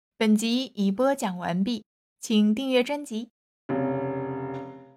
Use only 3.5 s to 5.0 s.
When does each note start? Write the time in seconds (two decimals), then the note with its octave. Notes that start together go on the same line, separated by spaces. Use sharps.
3.69 F1 C#3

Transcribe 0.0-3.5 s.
本集已播讲完毕，请订阅专辑，